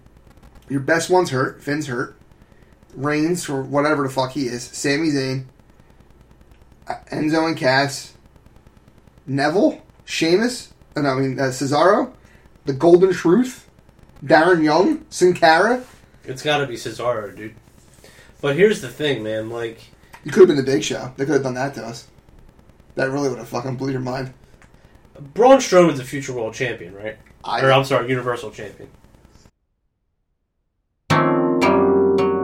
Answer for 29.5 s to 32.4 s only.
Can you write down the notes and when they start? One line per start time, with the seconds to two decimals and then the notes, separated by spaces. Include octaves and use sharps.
31.10 D#3 F3 A3 A#3 C4 C#4
31.61 F#2 F#3 G3 A#3
32.18 F#3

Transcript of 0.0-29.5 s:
Your best one's hurt. Finn's hurt. Reigns, or whatever the fuck he is. Sami Zayn. Uh, Enzo and Cass, Neville, Sheamus, uh, no, I mean uh, Cesaro, the Golden Truth, Darren Young, Sin Cara. It's got to be Cesaro, dude. But here's the thing, man. Like, You could have been the Big Show. They could have done that to us. That really would have fucking blew your mind. Braun Strowman's a future world champion, right? I, or I'm sorry, Universal champion.